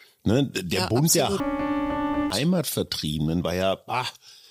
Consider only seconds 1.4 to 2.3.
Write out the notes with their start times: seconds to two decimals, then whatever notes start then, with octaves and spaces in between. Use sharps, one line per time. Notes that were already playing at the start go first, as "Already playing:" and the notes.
Already playing: C#4 D4
1.59 D4
1.90 D4
2.14 D4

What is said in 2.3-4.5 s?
der Heimatvertriebenen war ja, ach,